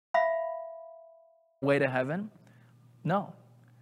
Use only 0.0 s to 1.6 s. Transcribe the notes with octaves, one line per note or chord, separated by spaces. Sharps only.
E5 F5 B5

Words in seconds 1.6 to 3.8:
way to heaven? No